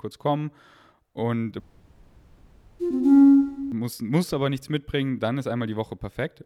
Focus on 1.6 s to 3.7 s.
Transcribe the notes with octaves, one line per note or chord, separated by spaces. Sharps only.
F4
C4
C#4